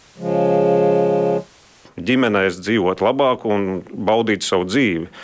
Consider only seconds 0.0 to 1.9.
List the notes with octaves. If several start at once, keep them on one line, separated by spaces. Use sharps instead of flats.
C#3 F3 G#3